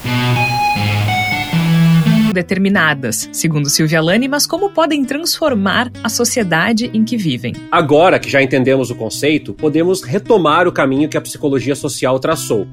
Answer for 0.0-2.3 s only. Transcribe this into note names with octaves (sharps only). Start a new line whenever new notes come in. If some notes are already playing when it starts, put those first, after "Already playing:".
B2
G#5
G#2
F#5
D4
E3
A3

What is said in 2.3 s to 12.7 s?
determinadas, segundo Silvia Lani, mas como podem transformar a sociedade em que vivem. Agora que já entendemos o conceito, podemos retomar o caminho que a psicologia social traçou.